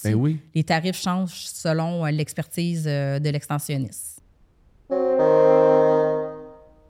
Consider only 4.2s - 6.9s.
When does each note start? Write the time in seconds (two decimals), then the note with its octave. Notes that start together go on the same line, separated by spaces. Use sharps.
4.91 F#3 C4
5.19 D#3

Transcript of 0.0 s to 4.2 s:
Ben oui, Les tarifs changent selon l'expertise de l'extensionniste.